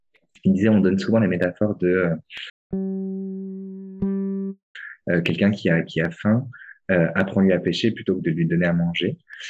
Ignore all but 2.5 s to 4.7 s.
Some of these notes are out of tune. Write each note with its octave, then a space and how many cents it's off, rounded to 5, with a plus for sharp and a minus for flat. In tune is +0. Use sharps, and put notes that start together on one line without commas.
G3 -40
G3 -10